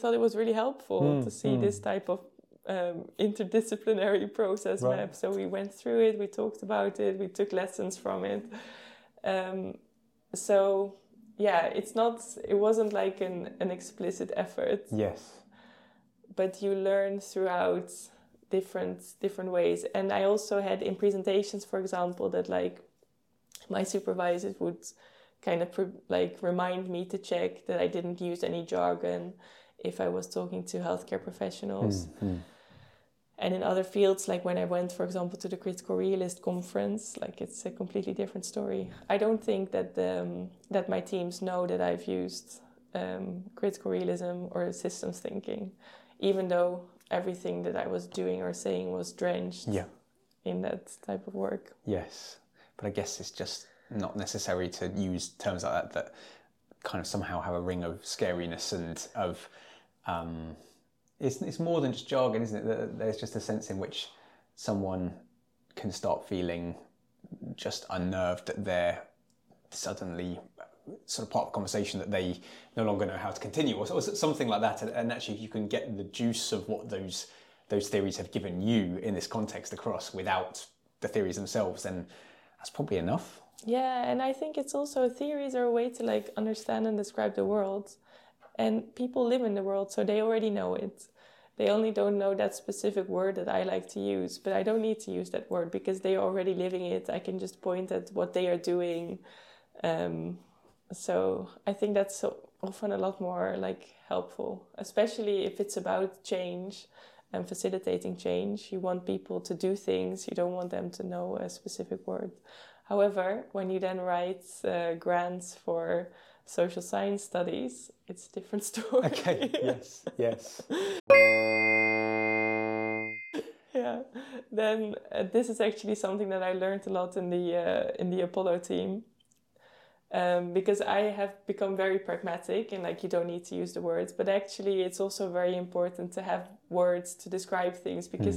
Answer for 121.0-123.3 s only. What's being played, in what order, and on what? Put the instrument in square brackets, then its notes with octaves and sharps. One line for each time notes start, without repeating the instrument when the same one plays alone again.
[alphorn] A2 [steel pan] C#5 [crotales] C7 D#7